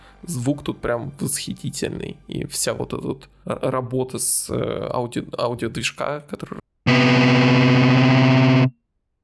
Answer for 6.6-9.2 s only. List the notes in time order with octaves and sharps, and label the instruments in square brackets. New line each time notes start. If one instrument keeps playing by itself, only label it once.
[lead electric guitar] C3 B3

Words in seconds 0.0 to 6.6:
звук тут прям восхитительный, и вся вот эта вот работа с э, аудио, аудиодвижка, который